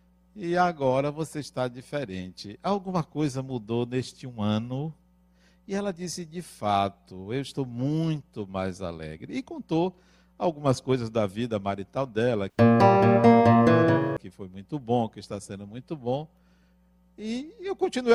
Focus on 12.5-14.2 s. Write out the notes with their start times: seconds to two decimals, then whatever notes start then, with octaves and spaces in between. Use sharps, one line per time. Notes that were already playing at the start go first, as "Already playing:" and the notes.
12.59 A#2
12.80 G3
13.02 A#2
13.24 A#3
13.45 A#2
13.67 E3
13.88 C#3